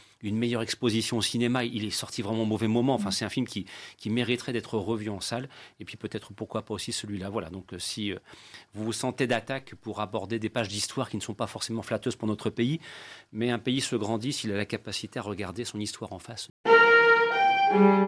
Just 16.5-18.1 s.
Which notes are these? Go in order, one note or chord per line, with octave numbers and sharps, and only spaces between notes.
A#4
G5
G3 G#4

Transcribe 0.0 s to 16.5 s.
une meilleure exposition au cinéma. Il est sorti vraiment au mauvais moment. Enfin, c'est un film qui, qui mériterait d'être revu en salle. Et puis peut-être pourquoi pas aussi celui-là. Voilà. Donc euh, si euh, vous vous sentez d'attaque pour aborder des pages d'histoire qui ne sont pas forcément flatteuses pour notre pays, mais un pays se grandit s'il a la capacité à regarder son histoire en face,